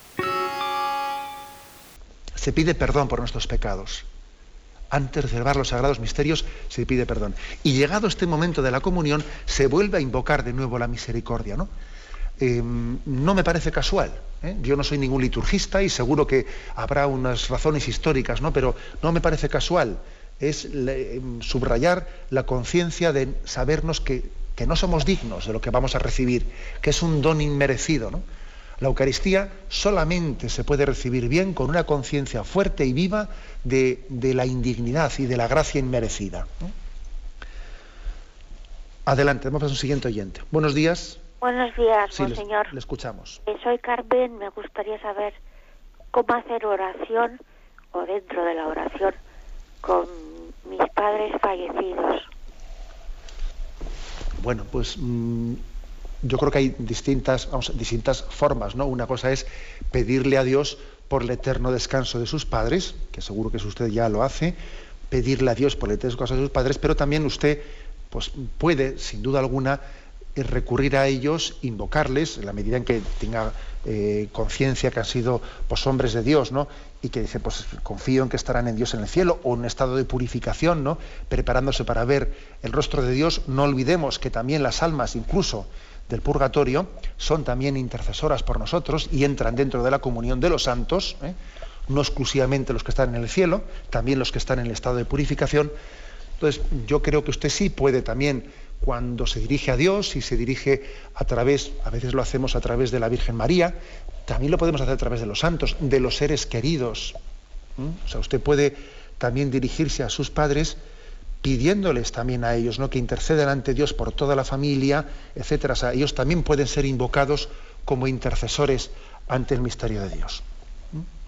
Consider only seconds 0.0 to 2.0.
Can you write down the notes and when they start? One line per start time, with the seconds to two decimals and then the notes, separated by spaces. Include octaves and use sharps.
0.19 C#4 F#4 G#4 E6
0.61 D6